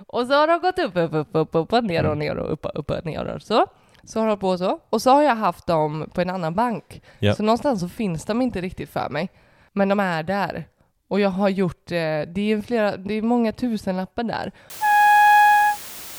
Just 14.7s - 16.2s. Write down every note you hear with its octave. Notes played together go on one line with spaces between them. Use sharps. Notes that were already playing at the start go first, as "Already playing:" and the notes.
G#5